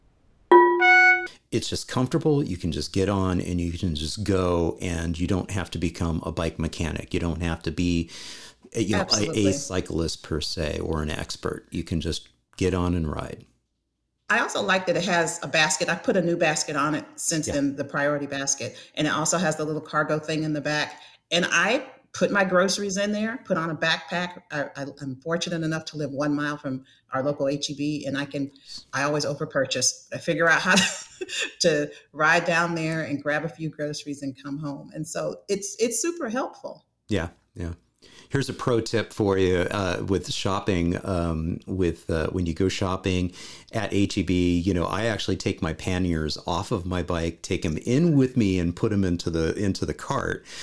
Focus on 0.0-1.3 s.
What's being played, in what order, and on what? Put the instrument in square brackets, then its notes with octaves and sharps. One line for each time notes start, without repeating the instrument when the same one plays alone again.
[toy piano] F4
[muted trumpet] F#5